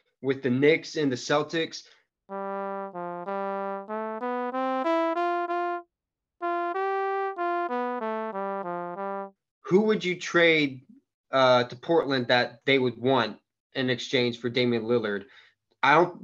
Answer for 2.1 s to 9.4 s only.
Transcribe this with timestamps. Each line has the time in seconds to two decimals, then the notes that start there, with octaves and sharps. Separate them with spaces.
2.31 G3
2.94 F3
3.26 G3
3.88 A3
4.21 B3
4.52 C4
4.84 E4
5.15 F4
5.48 F4
6.42 F4
6.74 G4
7.37 F4
7.69 B3
8.00 A3
8.33 G3
8.63 F3
8.96 G3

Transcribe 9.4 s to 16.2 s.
who would you trade uh, to Portland that they would want in exchange for Damian Lillard? I don't.